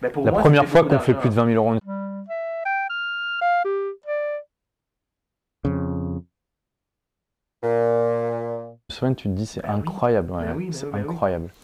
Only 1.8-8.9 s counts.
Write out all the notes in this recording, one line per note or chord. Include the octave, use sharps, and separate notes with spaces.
G3
E5
G5
F6
F5
G4
D5
F2 C#3
A#2